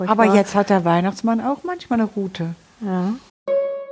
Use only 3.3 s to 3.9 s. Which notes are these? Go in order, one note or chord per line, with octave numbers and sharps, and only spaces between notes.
C#5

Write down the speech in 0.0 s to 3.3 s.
ich Aber war, jetzt hat der Weihnachtsmann auch manchmal eine Route. Ja,